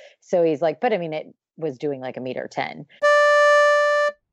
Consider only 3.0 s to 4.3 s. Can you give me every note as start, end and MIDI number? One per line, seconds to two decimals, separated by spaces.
3.03 4.08 74